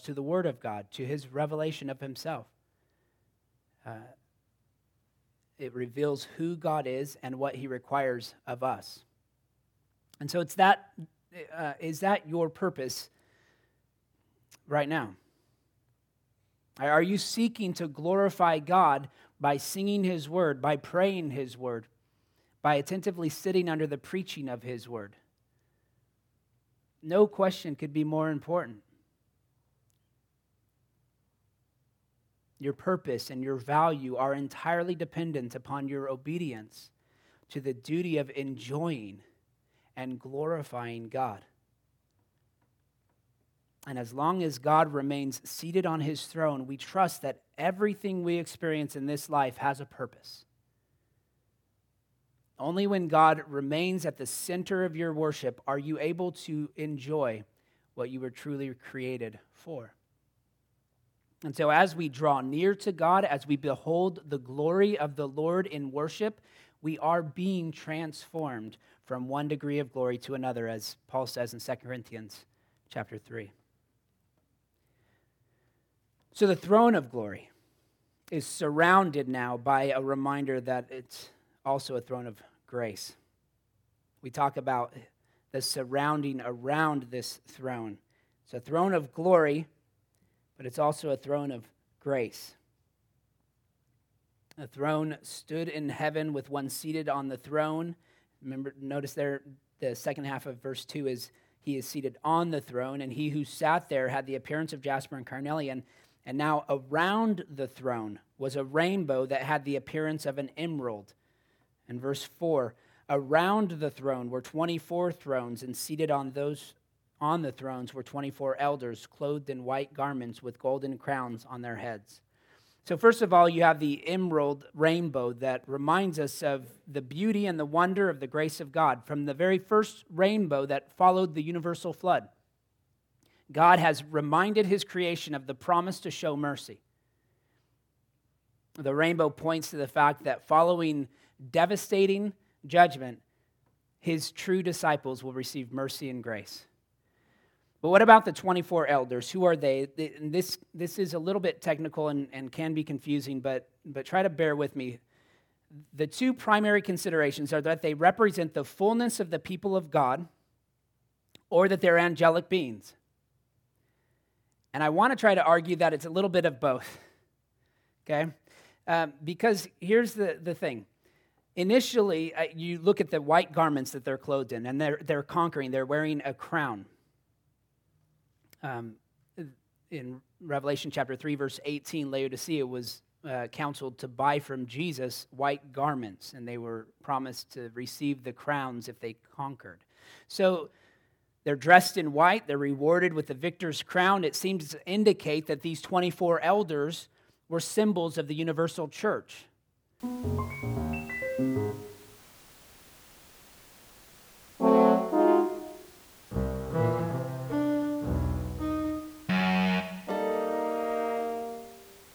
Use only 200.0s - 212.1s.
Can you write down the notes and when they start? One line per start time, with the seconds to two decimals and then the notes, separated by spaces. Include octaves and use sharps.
200.03 B3
200.23 F#1
200.38 C6
200.50 C#7
200.63 A#1
200.76 D#2
200.93 E7
201.10 B6
201.22 C5
201.38 C3
201.56 G#2
204.61 F#3 A3 C4
205.13 G#3 D#4 F4 F#4
206.31 C2
206.73 A#2 E3
207.09 C3
207.49 D4
208.02 B1 E2
208.59 D#4
209.29 F#2
210.09 G3 A#3 D#4 A4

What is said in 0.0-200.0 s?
to the Word of God, to His revelation of Himself. Uh, it reveals who God is and what He requires of us. And so, it's that, uh, is that your purpose right now? Are you seeking to glorify God by singing His Word, by praying His Word? by attentively sitting under the preaching of his word. No question could be more important. Your purpose and your value are entirely dependent upon your obedience to the duty of enjoying and glorifying God. And as long as God remains seated on his throne, we trust that everything we experience in this life has a purpose. Only when God remains at the center of your worship are you able to enjoy what you were truly created for. And so, as we draw near to God, as we behold the glory of the Lord in worship, we are being transformed from one degree of glory to another, as Paul says in 2 Corinthians chapter 3. So, the throne of glory is surrounded now by a reminder that it's also a throne of grace. We talk about the surrounding around this throne. It's a throne of glory, but it's also a throne of grace. A throne stood in heaven with one seated on the throne. Remember, notice there, the second half of verse 2 is he is seated on the throne, and he who sat there had the appearance of jasper and carnelian. And now around the throne was a rainbow that had the appearance of an emerald. And verse 4 Around the throne were 24 thrones, and seated on those on the thrones were 24 elders, clothed in white garments with golden crowns on their heads. So, first of all, you have the emerald rainbow that reminds us of the beauty and the wonder of the grace of God from the very first rainbow that followed the universal flood. God has reminded his creation of the promise to show mercy. The rainbow points to the fact that following devastating judgment, his true disciples will receive mercy and grace. But what about the 24 elders? Who are they? This, this is a little bit technical and, and can be confusing, but, but try to bear with me. The two primary considerations are that they represent the fullness of the people of God or that they're angelic beings. And I want to try to argue that it's a little bit of both. Okay? Um, because here's the, the thing initially, uh, you look at the white garments that they're clothed in, and they're, they're conquering, they're wearing a crown. Um, in Revelation chapter 3, verse 18, Laodicea was uh, counseled to buy from Jesus white garments, and they were promised to receive the crowns if they conquered. So they're dressed in white, they're rewarded with the victor's crown. It seems to indicate that these 24 elders were symbols of the universal church.